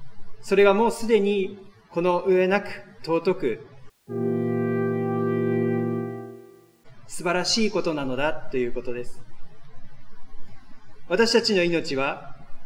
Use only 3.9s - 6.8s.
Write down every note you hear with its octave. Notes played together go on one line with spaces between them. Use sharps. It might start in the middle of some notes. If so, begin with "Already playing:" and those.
A#2 E3 F4 G4